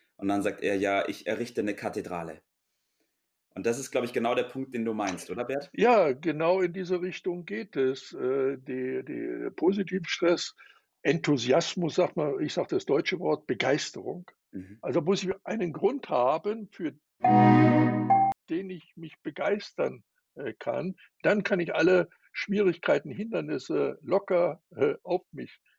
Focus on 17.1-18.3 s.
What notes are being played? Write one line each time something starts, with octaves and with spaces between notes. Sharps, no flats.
B2 G#3 B3 D#4 F#5
G5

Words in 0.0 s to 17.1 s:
Und dann sagt er, ja, ich errichte eine Kathedrale. Und das ist, glaube ich, genau der Punkt, den du meinst, oder Bert? Ja, genau in diese Richtung geht es. Äh, die, die Positivstress, Enthusiasmus, sagt man, ich sage das deutsche Wort, Begeisterung. Mhm. Also muss ich einen Grund haben, für